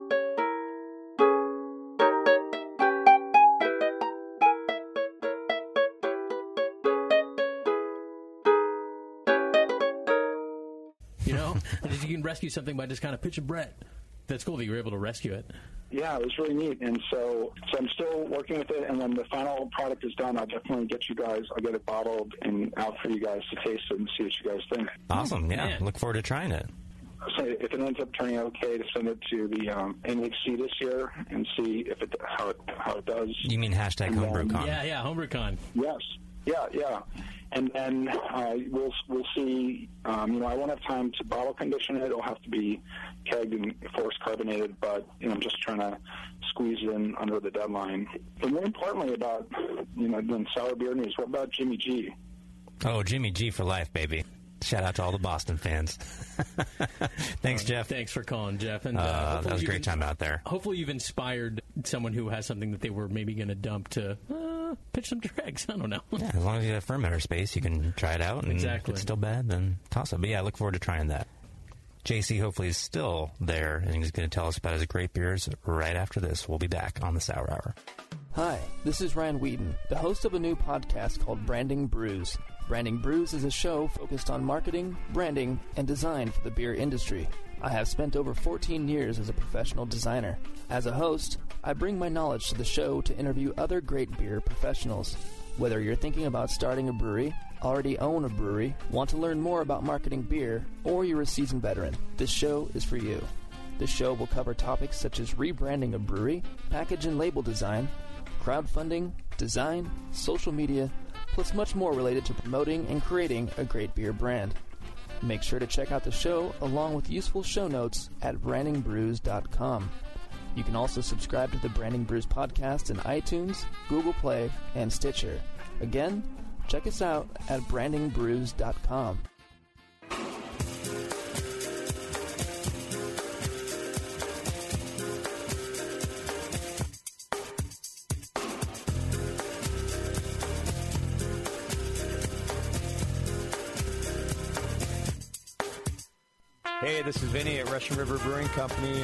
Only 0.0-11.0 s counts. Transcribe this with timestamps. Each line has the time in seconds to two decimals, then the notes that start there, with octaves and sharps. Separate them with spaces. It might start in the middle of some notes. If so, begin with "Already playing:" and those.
Already playing: C#4 G4
0.11 C#5
0.37 E4 A#4
1.19 C#4 G#4 B4
1.99 D#4 G4 A#4 C#5
2.26 C#5
2.53 E5
2.79 C#4 G4 B4 G5
3.06 G5
3.34 G#5
3.60 E4 G4 B4 E5
3.81 D#5
4.01 A#5
4.41 E4 G#5
4.45 A#4
4.69 E5
4.96 C#5
5.22 E4 A#4 C#5
5.49 E5
5.76 C#5
6.03 E4 G4 B4 C#5
6.30 B4
6.57 C#5
6.84 C#4 G#4 B4 C#5
7.10 D#5
7.38 C#5
7.65 E4 G#4 B4
8.45 D#4 G#4 B4
9.27 C#4 E4 G4 B4 C#5
9.54 D#5
9.69 B4
9.80 C#5
10.07 D#4 A#4 C#5